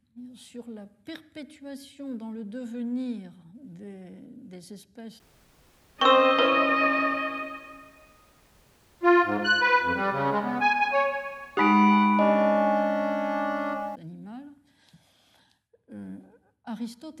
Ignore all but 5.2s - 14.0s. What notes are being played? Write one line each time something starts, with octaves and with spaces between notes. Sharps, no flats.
C4 C#4 C5 D#5 C#6 E6
E4 B4 C#5
F4
G#2
F#6
B4
F2
G3
C#3
G#3
B3
G#5
G#5
C#5
G#3 D#4 G4 F#5 B5 F#6 D7
C#4 D4 D#5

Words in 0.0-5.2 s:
sur la perpétuation dans le devenir des espèces